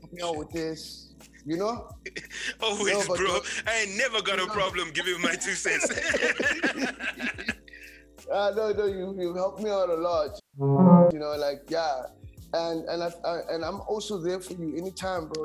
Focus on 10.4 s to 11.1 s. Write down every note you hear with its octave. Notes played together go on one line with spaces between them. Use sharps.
C#3
F#3
F3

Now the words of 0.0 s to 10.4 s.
help me out with this. You know? Always, No, bro. I ain't never got a problem giving my two cents. Uh, no, no, you you helped me out a lot.